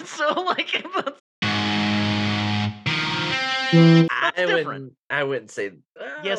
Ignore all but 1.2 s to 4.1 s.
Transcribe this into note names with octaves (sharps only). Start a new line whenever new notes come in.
G#2 F#4
D#3 F3
C4
E3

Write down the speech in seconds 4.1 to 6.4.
I different. wouldn't. I wouldn't say. I Yes,